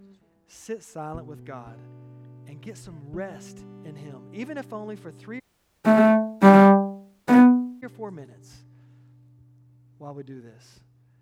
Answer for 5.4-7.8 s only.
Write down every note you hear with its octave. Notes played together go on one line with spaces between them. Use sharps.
A3
G3
B3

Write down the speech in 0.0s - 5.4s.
Sit silent with God and get some rest in Him, even if only for three